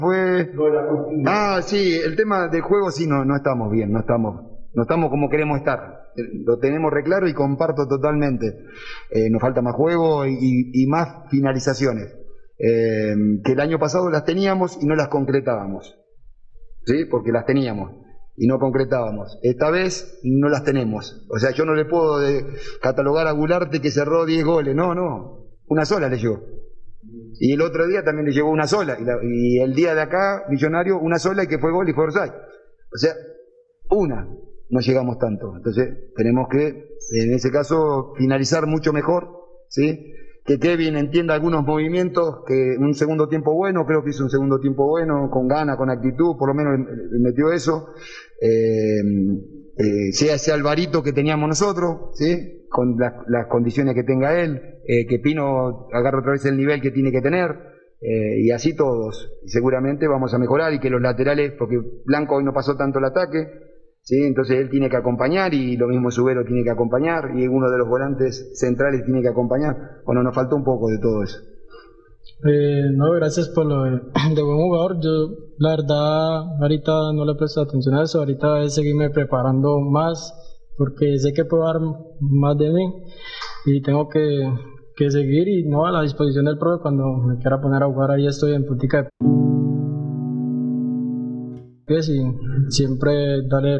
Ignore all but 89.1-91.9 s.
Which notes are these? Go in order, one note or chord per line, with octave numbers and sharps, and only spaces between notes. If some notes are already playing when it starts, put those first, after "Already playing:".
B2 D3